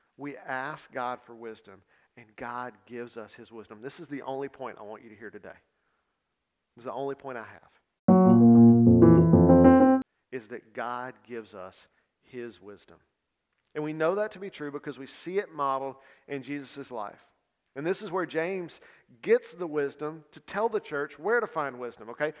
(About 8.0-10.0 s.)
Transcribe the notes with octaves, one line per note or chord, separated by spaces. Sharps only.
F#3
A#2
A#3
A#2
A#2
F2
E3
E3
F2
C4
C4
C4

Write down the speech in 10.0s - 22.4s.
is that God gives us his wisdom. And we know that to be true because we see it modeled in Jesus' life. And this is where James gets the wisdom to tell the church where to find wisdom, okay?